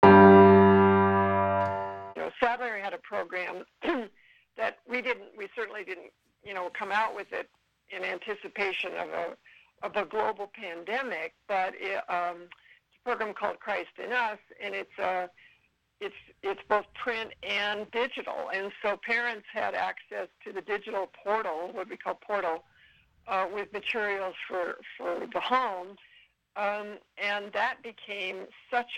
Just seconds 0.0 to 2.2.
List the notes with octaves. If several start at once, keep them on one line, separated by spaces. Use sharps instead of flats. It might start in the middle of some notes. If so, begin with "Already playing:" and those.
G2 G3